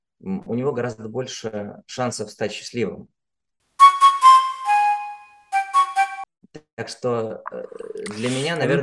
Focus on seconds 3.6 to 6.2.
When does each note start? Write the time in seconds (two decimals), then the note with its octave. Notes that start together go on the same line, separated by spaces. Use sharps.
3.80 C#6
4.01 C#6
4.23 C6
4.66 G#5
5.53 G5
5.74 C#6
5.96 G5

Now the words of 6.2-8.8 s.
Так что э, для меня, наверное...